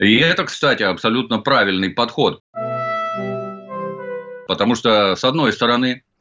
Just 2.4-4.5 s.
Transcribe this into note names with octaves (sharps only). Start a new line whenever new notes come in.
B2 A3 E5
B2 G3
C3 E3 G3 C5
B4